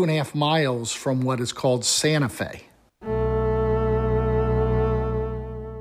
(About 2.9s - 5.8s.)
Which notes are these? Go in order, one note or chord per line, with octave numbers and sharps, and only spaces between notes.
B1 A3